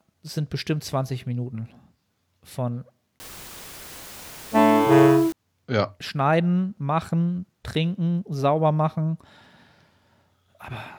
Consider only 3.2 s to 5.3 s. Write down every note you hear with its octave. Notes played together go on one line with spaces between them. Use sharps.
A2 A3 D4
C#3 E4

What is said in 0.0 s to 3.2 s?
sind bestimmt 20 Minuten von